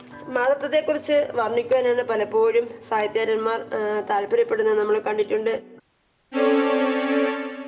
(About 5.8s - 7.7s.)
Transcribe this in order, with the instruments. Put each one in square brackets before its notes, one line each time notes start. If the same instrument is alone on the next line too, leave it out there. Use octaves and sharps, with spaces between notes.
[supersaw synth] C4 C#4 A4 C#5 D5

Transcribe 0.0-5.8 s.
മാതൃത്വത്തെ കുറിച്ച് വർണിക്കുവാനാണ് പലപ്പോഴും സാഹിത്യകാരന്മാർ താല്പര്യപ്പെടുന്നത്. നമ്മൾ കണ്ടിട്ടുണ്ട്